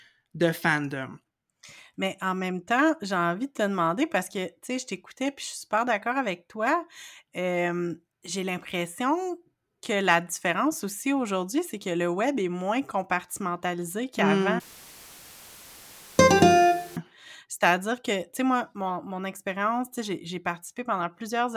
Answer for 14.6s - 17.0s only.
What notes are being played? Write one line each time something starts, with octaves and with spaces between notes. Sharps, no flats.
C5
G4
F4